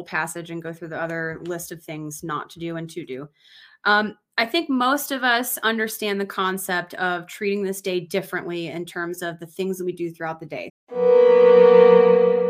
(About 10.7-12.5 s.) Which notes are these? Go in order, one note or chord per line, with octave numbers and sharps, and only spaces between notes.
F#3 A#3 B3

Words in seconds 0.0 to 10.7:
passage and go through the other list of things not to do and to do. Um, I think most of us understand the concept of treating this day differently in terms of the things that we do throughout the day.